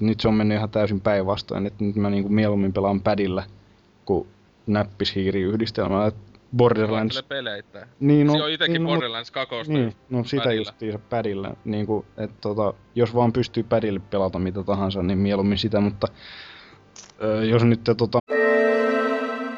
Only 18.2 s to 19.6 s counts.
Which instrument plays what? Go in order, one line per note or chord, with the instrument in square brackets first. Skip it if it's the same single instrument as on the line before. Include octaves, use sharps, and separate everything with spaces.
[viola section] A#3 C4 E5 [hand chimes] A4 D5 A#6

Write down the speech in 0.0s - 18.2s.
Nyt se on mennyt ihan täysin päinvastoin, että nyt mä niin kuin mieluummin pelaan padilla kuin näppishiiriyhdistelmällä. Borderlands, peleitä. niin No, se on itekin niin, no, Borderlands 2. Niin, no sitä padilla. justiinsa padilla. Niin kuin, et, tota, jos vaan pystyy padille pelata mitä tahansa, niin mieluummin sitä, mutta ö, jos nyt tota,